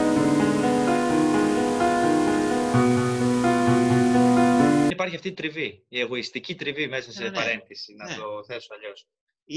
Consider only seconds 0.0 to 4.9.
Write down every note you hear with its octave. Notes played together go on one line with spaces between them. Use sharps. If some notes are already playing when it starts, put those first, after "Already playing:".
Already playing: D3 G#3 B3 D#4
D3
G#3
B3
F4
D#3
G#3
B3
F4
D#3
G#3
B3
B2
B2
B3
F4
B2
B2
B3
F4
D3